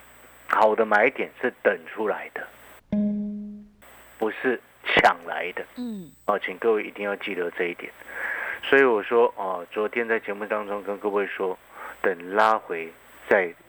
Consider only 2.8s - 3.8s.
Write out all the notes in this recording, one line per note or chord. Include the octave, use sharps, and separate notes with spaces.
G#3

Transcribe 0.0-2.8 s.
好的买点是等出来的，